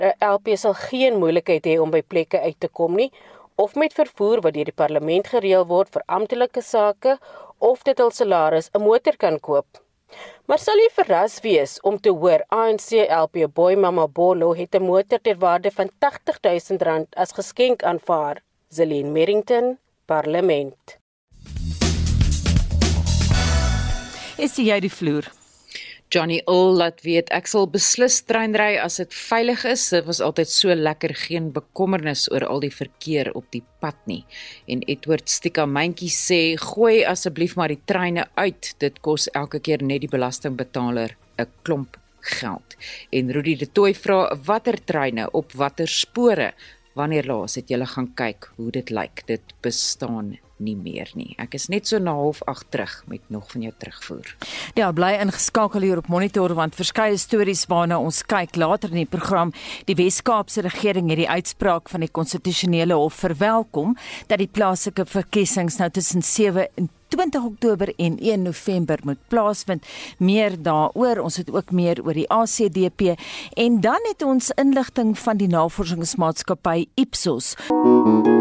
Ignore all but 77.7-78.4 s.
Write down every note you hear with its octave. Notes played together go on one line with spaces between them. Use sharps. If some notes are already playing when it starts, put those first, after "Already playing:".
Already playing: B3 D#4 F#4
B2
A2
A#2 G#4